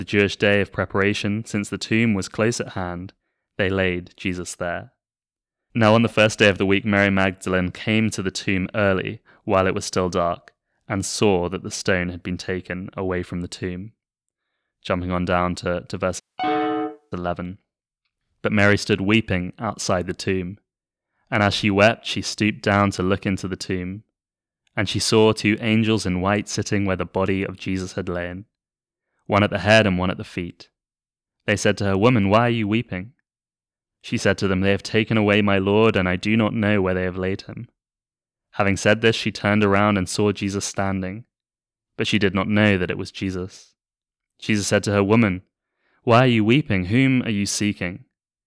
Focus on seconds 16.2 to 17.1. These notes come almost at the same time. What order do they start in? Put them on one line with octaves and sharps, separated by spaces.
F#5 D#4 A4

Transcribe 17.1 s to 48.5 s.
11. But Mary stood weeping outside the tomb. And as she wept, she stooped down to look into the tomb. And she saw two angels in white sitting where the body of Jesus had lain, one at the head and one at the feet. They said to her, Woman, why are you weeping? She said to them, They have taken away my Lord, and I do not know where they have laid him. Having said this, she turned around and saw Jesus standing, but she did not know that it was Jesus. Jesus said to her, Woman, why are you weeping? Whom are you seeking?